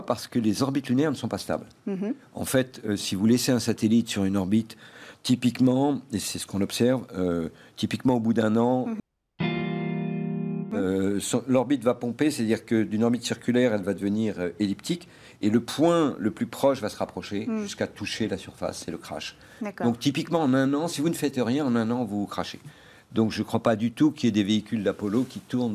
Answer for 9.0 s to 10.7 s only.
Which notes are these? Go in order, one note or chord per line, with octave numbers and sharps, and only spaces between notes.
E3 G3 A#3 F4